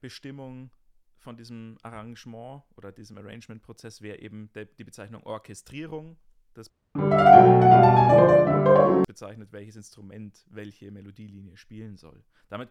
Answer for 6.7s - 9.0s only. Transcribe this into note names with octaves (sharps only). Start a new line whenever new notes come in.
D3 G3
E5
F5
F#5
B2 F#3 A3 G5
F#5
B2 G3 F5
A5
G#5
D3 F3 G#3 D5
C5
D5
D3 G3 E5
C5
C#5
C#3 F#3 A3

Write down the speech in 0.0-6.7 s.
Bestimmung von diesem Arrangement oder diesem Arrangement-Prozess wäre eben der, die Bezeichnung Orchestrierung. Das